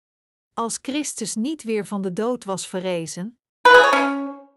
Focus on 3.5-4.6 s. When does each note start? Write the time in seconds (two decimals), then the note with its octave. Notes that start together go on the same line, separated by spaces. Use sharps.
3.65 B4
3.74 G#4
3.84 C#5
3.93 C#4